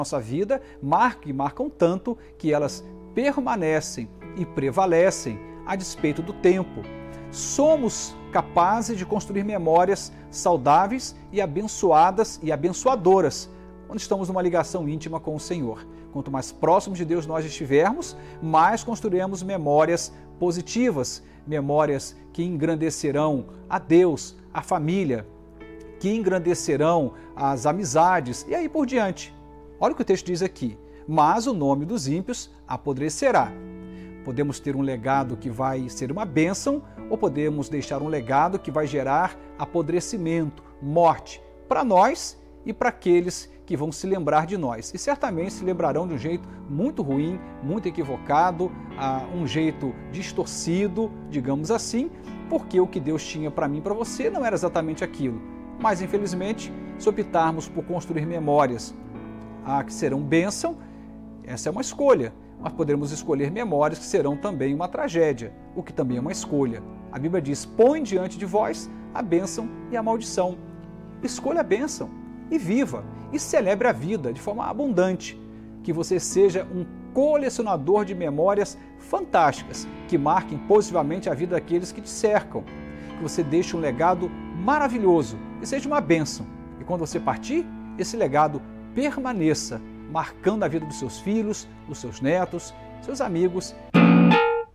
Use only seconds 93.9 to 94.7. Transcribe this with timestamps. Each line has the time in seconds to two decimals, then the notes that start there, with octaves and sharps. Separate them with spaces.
93.94 F3 A#3 B3 C#4 D4 A4
94.31 A#4 G#5 A5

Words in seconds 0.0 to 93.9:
nossa vida marcam e marcam tanto que elas permanecem e prevalecem a despeito do tempo. Somos capazes de construir memórias saudáveis e abençoadas e abençoadoras quando estamos numa ligação íntima com o Senhor. Quanto mais próximos de Deus nós estivermos, mais construiremos memórias positivas, memórias que engrandecerão a Deus, a família, que engrandecerão as amizades e aí por diante. Olha o que o texto diz aqui: Mas o nome dos ímpios apodrecerá. Podemos ter um legado que vai ser uma bênção ou podemos deixar um legado que vai gerar apodrecimento, morte, para nós e para aqueles que vão se lembrar de nós. E certamente se lembrarão de um jeito muito ruim, muito equivocado, um jeito distorcido, digamos assim, porque o que Deus tinha para mim e para você não era exatamente aquilo. Mas infelizmente, se optarmos por construir memórias ah, que serão bênção, essa é uma escolha mas podemos escolher memórias que serão também uma tragédia, o que também é uma escolha. A Bíblia diz: põe diante de vós a bênção e a maldição. Escolha a bênção e viva e celebre a vida de forma abundante. Que você seja um colecionador de memórias fantásticas que marquem positivamente a vida daqueles que te cercam. Que você deixe um legado maravilhoso e seja uma bênção. E quando você partir, esse legado permaneça, marcando a vida dos seus filhos, dos seus netos, seus amigos